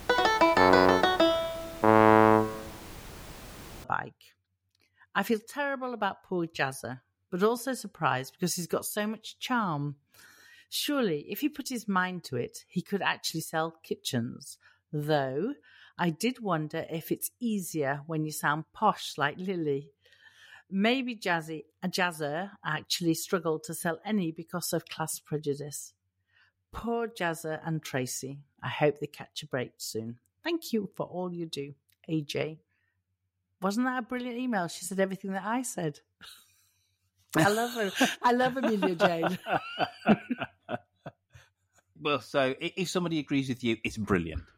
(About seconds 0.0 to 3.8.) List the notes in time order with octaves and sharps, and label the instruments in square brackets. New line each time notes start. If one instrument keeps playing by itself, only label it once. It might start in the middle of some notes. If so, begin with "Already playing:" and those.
[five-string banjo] B4
F#4
A4
E4
[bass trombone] F#2 [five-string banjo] A4
[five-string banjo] B4
A4
F#4
E4
[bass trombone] A2